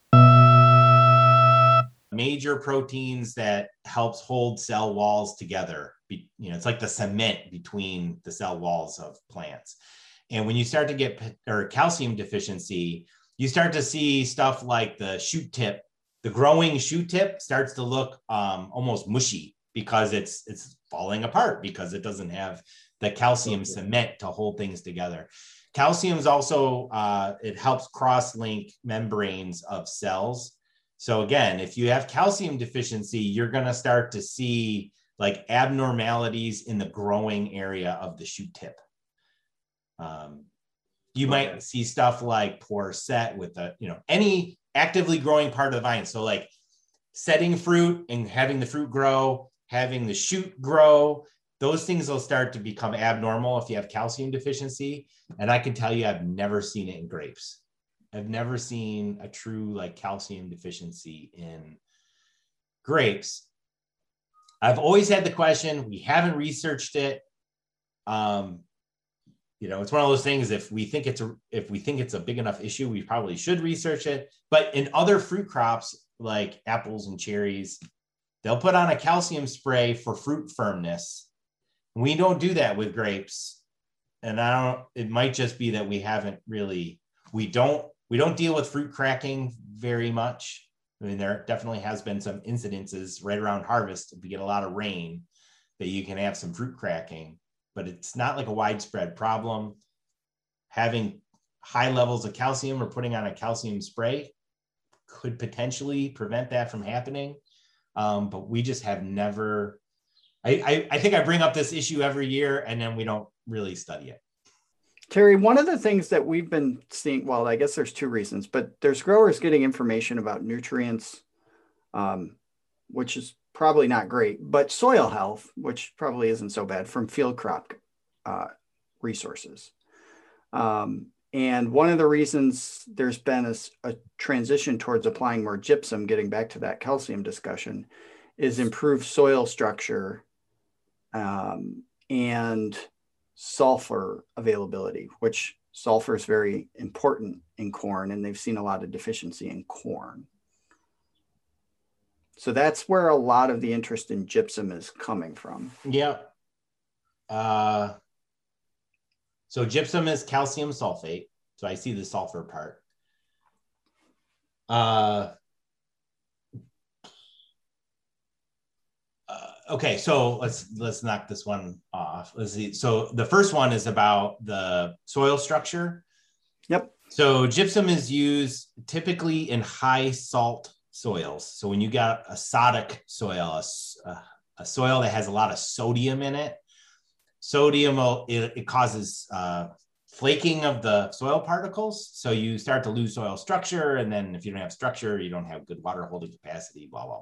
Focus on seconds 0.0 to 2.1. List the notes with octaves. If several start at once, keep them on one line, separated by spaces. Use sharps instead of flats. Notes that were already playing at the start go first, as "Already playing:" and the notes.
B2 E5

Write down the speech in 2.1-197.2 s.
major proteins that helps hold cell walls together. Be, you know, it's like the cement between the cell walls of plants. And when you start to get or calcium deficiency, you start to see stuff like the shoot tip, the growing shoot tip starts to look um, almost mushy because it's it's falling apart because it doesn't have the calcium cement to hold things together. Calcium is also uh, it helps cross-link membranes of cells. So again, if you have calcium deficiency, you're going to start to see like abnormalities in the growing area of the shoot tip. Um, you okay. might see stuff like poor set with the, you know, any actively growing part of the vine. So like setting fruit and having the fruit grow, having the shoot grow, those things will start to become abnormal if you have calcium deficiency. And I can tell you, I've never seen it in grapes. I've never seen a true like calcium deficiency in grapes. I've always had the question, we haven't researched it. Um, you know, it's one of those things. If we think it's a if we think it's a big enough issue, we probably should research it. But in other fruit crops like apples and cherries, they'll put on a calcium spray for fruit firmness. We don't do that with grapes. And I don't, it might just be that we haven't really, we don't, we don't deal with fruit cracking very much. I mean, there definitely has been some incidences right around harvest. If we get a lot of rain, that you can have some fruit cracking, but it's not like a widespread problem. Having high levels of calcium or putting on a calcium spray could potentially prevent that from happening um, but we just have never. I, I, think I bring up this issue every year, and then we don't really study it. Terry, one of the things that we've been seeing, well, I guess there's two reasons, but there's growers getting information about nutrients, um, which is probably not great, but soil health, which probably isn't so bad from field crop uh, resources. Um, and one of the reasons there's been a, a, transition towards applying more gypsum, getting back to that calcium discussion, is improved soil structure um, and sulfur availability, which sulfur is very important in corn, and they've seen a lot of deficiency in corn. So that's where a lot of the interest in gypsum is coming from. Yeah. Uh, so gypsum is calcium sulfate. So I see the sulfur part. Uh, uh, okay, so let's let's knock this one off. Let's see. So the first one is about the soil structure. Yep. So gypsum is used typically in high salt soils. So when you got a sodic soil, a, a soil that has a lot of sodium in it, sodium will, it, it causes uh, flaking of the soil particles. So you start to lose soil structure. And then if you don't have structure, you don't have good water holding capacity, blah, blah,